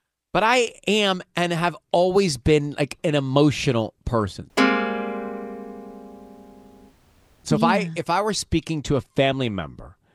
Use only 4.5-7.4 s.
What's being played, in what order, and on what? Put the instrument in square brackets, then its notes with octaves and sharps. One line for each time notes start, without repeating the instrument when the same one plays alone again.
[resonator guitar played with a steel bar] G3 G#3 A#3 C4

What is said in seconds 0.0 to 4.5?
But I am and have always been like an emotional person.